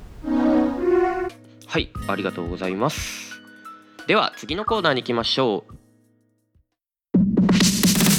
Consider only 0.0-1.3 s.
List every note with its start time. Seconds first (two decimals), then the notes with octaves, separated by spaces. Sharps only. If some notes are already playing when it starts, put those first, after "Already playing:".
0.20 B3 C#4 D#4
0.75 F4 F#4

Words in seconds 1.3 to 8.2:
はいありがとうございます。では次のコーナーに行きましょう